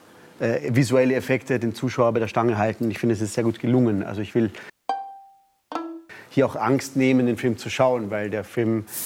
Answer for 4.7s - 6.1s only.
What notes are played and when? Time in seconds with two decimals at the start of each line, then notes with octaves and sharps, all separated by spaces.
4.89 G5
5.72 D#4 E4